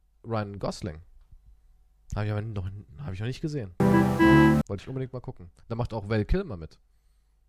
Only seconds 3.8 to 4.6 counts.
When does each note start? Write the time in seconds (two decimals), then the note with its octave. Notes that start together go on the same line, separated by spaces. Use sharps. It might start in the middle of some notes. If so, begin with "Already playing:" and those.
Already playing: E2 C3 E3 G3
3.93 E4
4.19 D2 D3 A3 C4 E4